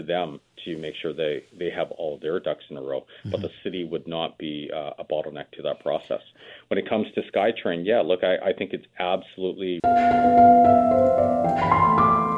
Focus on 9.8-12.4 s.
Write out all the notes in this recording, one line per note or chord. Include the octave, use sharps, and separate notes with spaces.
B3 F5
F5
B3
F5
B3 E5
C5
B3
D5
E3 G5
B5
C6
A3
D6